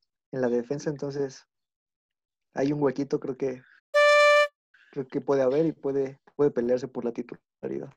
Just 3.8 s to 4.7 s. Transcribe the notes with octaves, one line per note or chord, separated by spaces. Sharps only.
D5